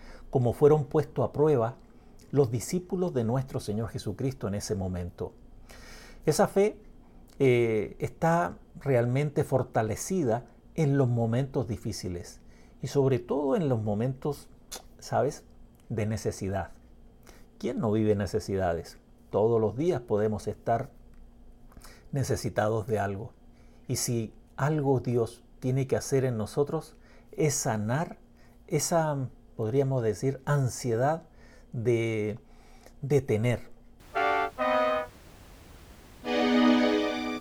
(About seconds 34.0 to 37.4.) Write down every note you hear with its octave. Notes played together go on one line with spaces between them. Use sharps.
D4 F#4 G4 A4 D5 F5
B3 C4 D#5
B3 D#4 G#4 D5 D#5 F#5
D6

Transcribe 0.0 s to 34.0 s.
como fueron puestos a prueba los discípulos de nuestro Señor Jesucristo en ese momento. Esa fe eh, está realmente fortalecida en los momentos difíciles y sobre todo en los momentos, ¿sabes?, de necesidad. ¿Quién no vive necesidades? Todos los días podemos estar necesitados de algo. Y si algo Dios tiene que hacer en nosotros es sanar esa, podríamos decir, ansiedad de, de tener